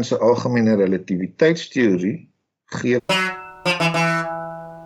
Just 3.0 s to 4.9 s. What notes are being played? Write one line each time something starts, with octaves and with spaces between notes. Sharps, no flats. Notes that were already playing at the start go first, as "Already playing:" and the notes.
F#3
F3
E3
E3